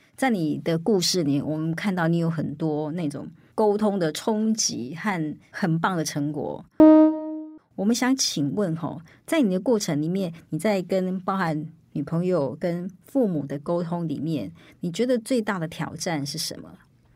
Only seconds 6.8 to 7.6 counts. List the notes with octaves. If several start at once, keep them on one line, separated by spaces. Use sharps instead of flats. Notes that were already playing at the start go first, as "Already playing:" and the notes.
Already playing: D#4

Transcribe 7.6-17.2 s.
我们想请问吼，在你的过程里面，你在跟包含女朋友跟父母的沟通里面，你觉得最大的挑战是什么？